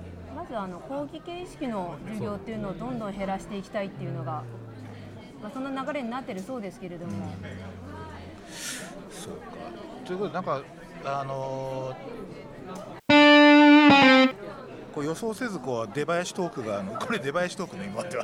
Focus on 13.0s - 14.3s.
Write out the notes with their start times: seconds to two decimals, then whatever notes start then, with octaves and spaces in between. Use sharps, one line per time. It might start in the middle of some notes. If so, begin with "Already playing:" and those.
13.10 D4
13.90 C#4
14.02 C4